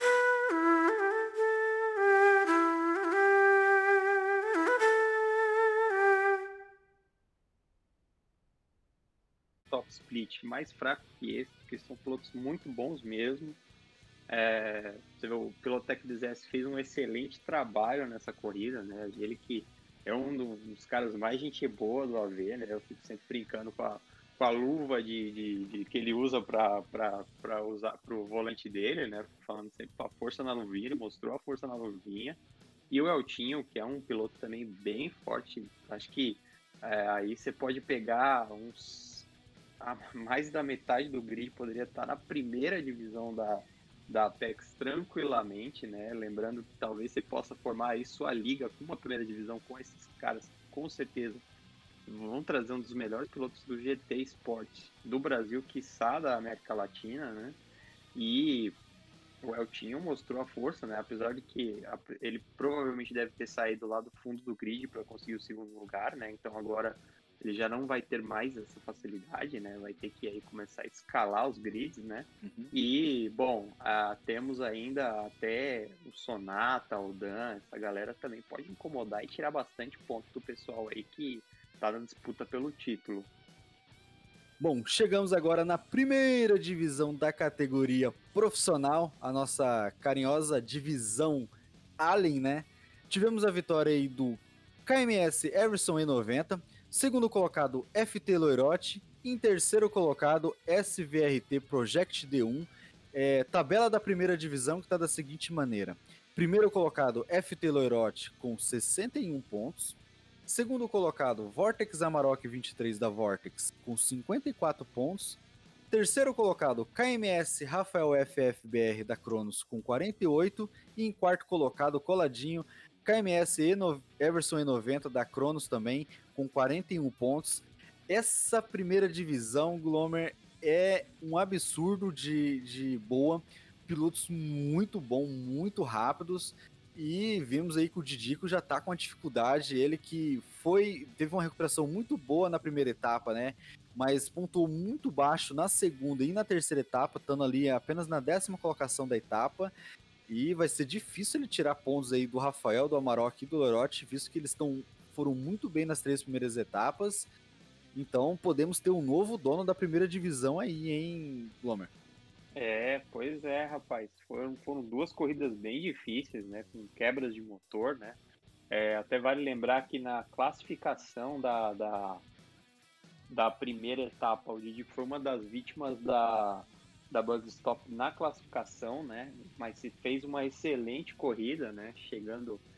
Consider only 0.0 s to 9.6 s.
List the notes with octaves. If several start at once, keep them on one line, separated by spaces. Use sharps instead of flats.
B4
E4
A4
G4
A4
A4
G4
E4
G4
E4
G4
A4
E4
B4
A4
G4